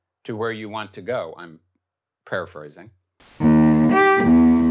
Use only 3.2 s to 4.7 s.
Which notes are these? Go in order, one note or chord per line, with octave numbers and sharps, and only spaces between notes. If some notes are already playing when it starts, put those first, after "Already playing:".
D#2
G4
E2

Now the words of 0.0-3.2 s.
to where you want to go. I'm paraphrasing.